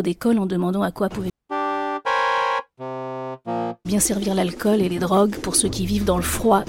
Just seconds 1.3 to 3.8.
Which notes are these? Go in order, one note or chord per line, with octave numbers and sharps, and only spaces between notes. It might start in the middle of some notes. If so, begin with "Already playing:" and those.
D4 G4
A#4 C5 C#5 G5 G#5 B5
C3
A#2 F3 A#3